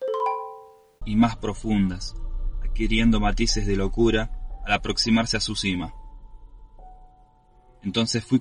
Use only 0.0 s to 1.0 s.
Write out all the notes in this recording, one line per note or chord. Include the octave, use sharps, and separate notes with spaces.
C5
A4
C6
B5
G5